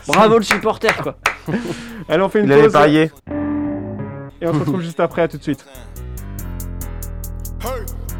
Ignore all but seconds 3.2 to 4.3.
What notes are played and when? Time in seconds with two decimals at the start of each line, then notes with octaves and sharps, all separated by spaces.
3.27 F1 D4
3.65 G#1
3.99 C#3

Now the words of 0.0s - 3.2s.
Bravo le supporter, quoi. Allez, on fait une Il pause parié.